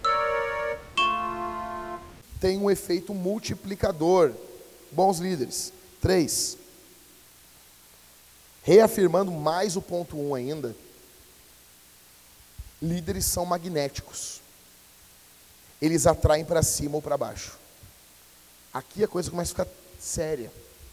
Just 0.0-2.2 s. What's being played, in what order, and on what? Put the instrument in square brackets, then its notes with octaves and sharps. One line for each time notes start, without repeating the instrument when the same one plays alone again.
[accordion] A#4 C#5 D5 [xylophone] E6
[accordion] A3 F4 [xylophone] C#6 E7 G7